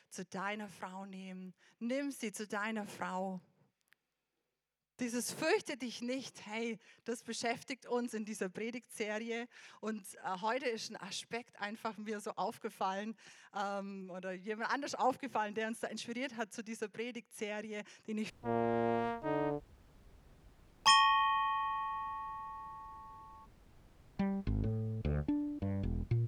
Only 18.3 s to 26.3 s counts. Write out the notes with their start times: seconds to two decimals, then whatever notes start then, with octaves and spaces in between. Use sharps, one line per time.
18.45 A#2 A#3
19.23 D3 D#4
20.86 A5 C#6 A#6 D#7 G7
24.19 G3
24.47 G#1
24.64 A2
25.05 D2
25.28 D4
25.62 G2
25.83 E1
26.11 A#2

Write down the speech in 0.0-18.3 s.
zu deiner Frau nehmen. Nimm sie zu deiner Frau. Dieses fürchte dich nicht, hey, das beschäftigt uns in dieser Predigtserie. Und äh, heute ist ein Aspekt einfach mir so aufgefallen ähm, oder jemand anders aufgefallen, der uns da inspiriert hat zu dieser Predigtserie, den ich